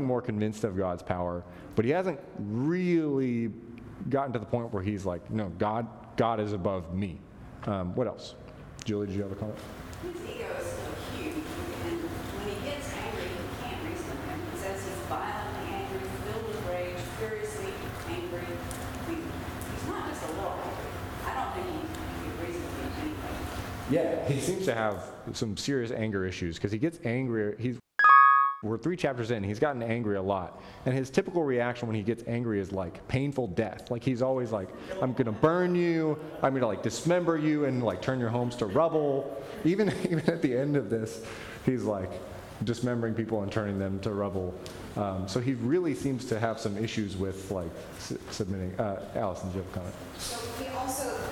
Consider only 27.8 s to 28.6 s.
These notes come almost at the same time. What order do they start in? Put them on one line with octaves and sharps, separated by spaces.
G#6 D#6 C#6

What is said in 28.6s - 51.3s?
we're three chapters in. He's gotten angry a lot, and his typical reaction when he gets angry is like painful death. Like he's always like, "I'm gonna burn you. I'm gonna like dismember you and like turn your homes to rubble." Even even at the end of this, he's like dismembering people and turning them to rubble. Um, so he really seems to have some issues with like s- submitting. Uh, Allison, do you have a comment? So he also,